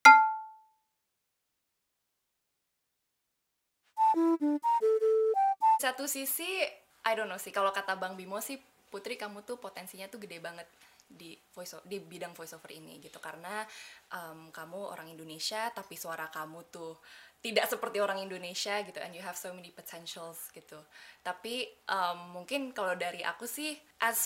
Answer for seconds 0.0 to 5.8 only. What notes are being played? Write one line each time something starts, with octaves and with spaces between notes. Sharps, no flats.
A5 F6 C7
A5
E4
D4
A#5
A4
A4
G5
A5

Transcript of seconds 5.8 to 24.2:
satu sisi, I don't know sih. Kalau kata Bang Bimo sih, Putri kamu tuh potensinya tuh gede banget di voice di bidang voiceover ini gitu karena um, kamu orang Indonesia tapi suara kamu tuh tidak seperti orang Indonesia gitu and you have so many potentials gitu tapi um, mungkin kalau dari aku sih as